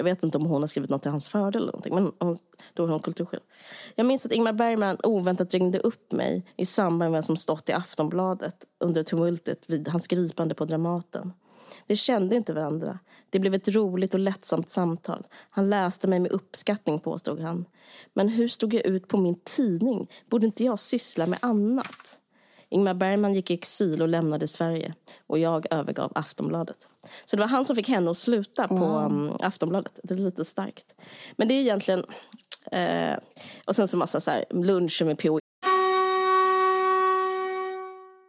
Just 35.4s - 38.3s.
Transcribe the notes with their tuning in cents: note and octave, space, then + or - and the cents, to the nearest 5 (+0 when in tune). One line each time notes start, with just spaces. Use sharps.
F#4 +30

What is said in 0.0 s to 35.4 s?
Jag vet inte om hon har skrivit något till hans fördel eller någonting. Men hon, då är hon kultursjäl. Jag minns att Ingmar Bergman oväntat ringde upp mig i samband med vad som stått i Aftonbladet under tumultet vid hans gripande på Dramaten. Vi kände inte varandra. Det blev ett roligt och lättsamt samtal. Han läste mig med uppskattning påstod han. Men hur stod jag ut på min tidning? Borde inte jag syssla med annat? Ingmar Bergman gick i exil och lämnade Sverige. Och jag övergav Aftonbladet. Så det var han som fick henne att sluta på mm. Aftonbladet. Det är lite starkt. Men det är egentligen Eh, och sen så massa så här, luncher med P.O.